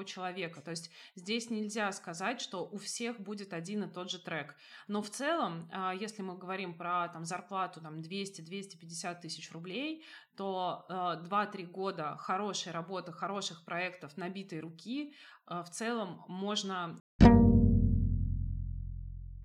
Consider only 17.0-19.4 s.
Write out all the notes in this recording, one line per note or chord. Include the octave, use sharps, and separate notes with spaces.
F1 G2 B2 A#3